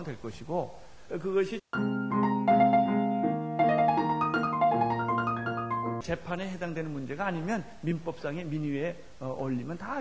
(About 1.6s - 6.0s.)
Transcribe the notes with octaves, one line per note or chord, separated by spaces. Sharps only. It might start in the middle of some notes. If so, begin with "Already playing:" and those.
C3 G#3 F6
C3 G#3 C6
A#5
C3 G#3 F5
F5
F5
C3 G#3
D#3 A#3
D#3 A#3 F5
D#5
F5
G#5
D#3 A#3 A#5
A#5
D#6
D#3 A#3 F6
D#6
C6
F5
A#2 A#3 G#5
G#5
A#5
F6
A#2 A#3 C6
F6
D#6
G#6
A#2 A#3 F6
D#6
C6
A#2 A#3